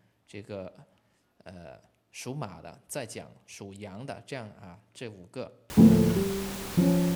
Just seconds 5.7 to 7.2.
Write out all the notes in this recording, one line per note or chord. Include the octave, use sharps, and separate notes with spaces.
D2 A2 F3 A#3
G3
F3 C#4